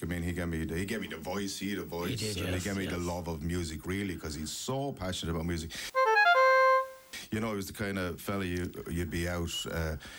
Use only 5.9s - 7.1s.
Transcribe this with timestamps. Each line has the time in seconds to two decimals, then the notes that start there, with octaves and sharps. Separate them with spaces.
5.96 C5
6.06 A4
6.15 G#5
6.25 F5
6.35 C5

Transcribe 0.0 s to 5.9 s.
I mean, he gave me the, he gave me the voice, he the voice, did, and yes, he gave me the love of music really because he's so passionate about music.